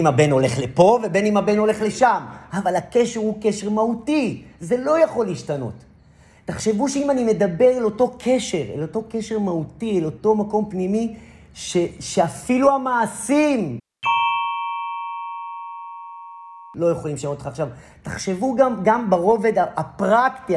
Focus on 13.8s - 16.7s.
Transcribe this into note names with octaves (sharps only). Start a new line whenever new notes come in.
A#5 C#6 D7 E7 G7